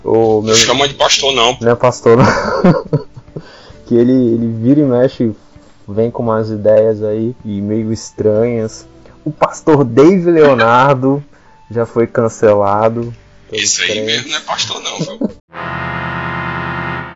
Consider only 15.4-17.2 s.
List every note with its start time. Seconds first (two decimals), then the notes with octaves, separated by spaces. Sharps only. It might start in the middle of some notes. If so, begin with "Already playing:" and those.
15.51 E2 C3 F3 G#3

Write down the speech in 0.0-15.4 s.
O meu... Chama de pastor não. Não é pastor não. que ele, ele vira e mexe, vem com umas ideias aí e meio estranhas. O pastor Dave Leonardo já foi cancelado. Esse aí mesmo não é pastor, não, viu?